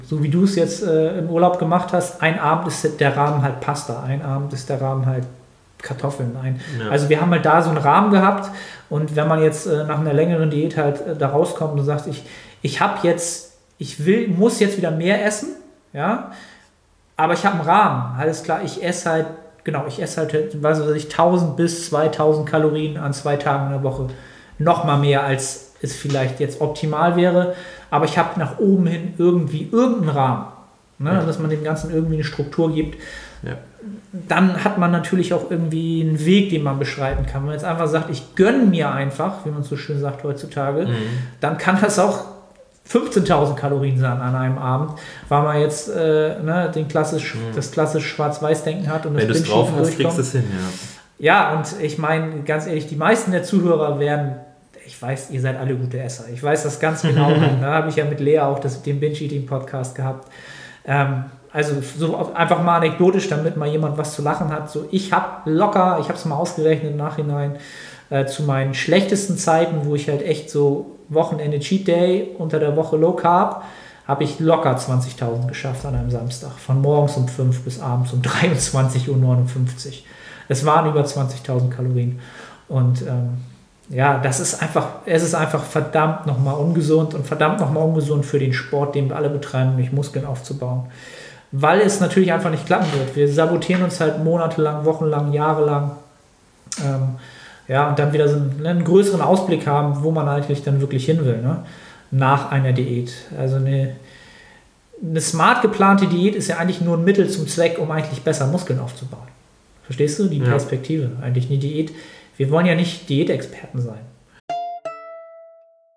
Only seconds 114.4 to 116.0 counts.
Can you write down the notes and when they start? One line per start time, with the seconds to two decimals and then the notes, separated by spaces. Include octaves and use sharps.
114.49 F5
114.85 E5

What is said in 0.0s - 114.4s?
So wie du es jetzt äh, im Urlaub gemacht hast, ein Abend ist der Rahmen halt Pasta, ein Abend ist der Rahmen halt Kartoffeln. Ein. Ja. Also wir haben halt da so einen Rahmen gehabt und wenn man jetzt äh, nach einer längeren Diät halt äh, da rauskommt und sagt, ich, ich habe jetzt, ich will, muss jetzt wieder mehr essen, ja, aber ich habe einen Rahmen, alles klar, ich esse halt, genau, ich esse halt, weiß ich, 1000 bis 2000 Kalorien an zwei Tagen in der Woche. Nochmal mehr, als es vielleicht jetzt optimal wäre, aber ich habe nach oben hin irgendwie irgendeinen Rahmen, ne, Ja. dass man dem Ganzen irgendwie eine Struktur gibt. Ja. Dann hat man natürlich auch irgendwie einen Weg, den man beschreiten kann. Wenn man jetzt einfach sagt, ich gönne mir einfach, wie man so schön sagt heutzutage, Mhm. dann kann das auch 15.000 Kalorien sein an einem Abend, weil man jetzt äh, ne, den klassisch, das klassisch Schwarz-Weiß-Denken hat und Mhm. Wenn du es drauf hast, kriegst du es hin. Ja. Ja, und ich meine, ganz ehrlich, die meisten der Zuhörer werden, ich weiß, ihr seid alle gute Esser. Ich weiß das ganz genau. da habe ich ja mit Lea auch das, den Binge-Eating-Podcast gehabt. Ähm, also so einfach mal anekdotisch, damit mal jemand was zu lachen hat. So, ich habe locker, ich habe es mal ausgerechnet im Nachhinein, äh, zu meinen schlechtesten Zeiten, wo ich halt echt so Wochenende Cheat Day, unter der Woche Low Carb, habe ich locker 20.000 geschafft an einem Samstag. Von morgens um 5 bis abends um 23.59 Uhr. Es waren über 20.000 Kalorien. Und ähm, ja, das ist einfach, es ist einfach verdammt nochmal ungesund und verdammt nochmal ungesund für den Sport, den wir alle betreiben, nämlich Muskeln aufzubauen. Weil es natürlich einfach nicht klappen wird. Wir sabotieren uns halt monatelang, wochenlang, jahrelang. Ähm, ja, und dann wieder so einen, einen, größeren Ausblick haben, wo man eigentlich dann wirklich hin will, ne? nach einer Diät. Also eine, eine smart geplante Diät ist ja eigentlich nur ein Mittel zum Zweck, um eigentlich besser Muskeln aufzubauen. Verstehst du die Perspektive? Ja. Eigentlich eine Diät wir wollen ja nicht Diätexperten sein.